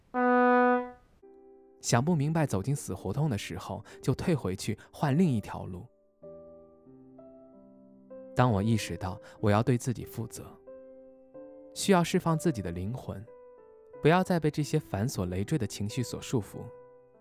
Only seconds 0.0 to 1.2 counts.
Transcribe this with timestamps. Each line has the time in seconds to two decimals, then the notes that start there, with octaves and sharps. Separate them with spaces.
0.16 B3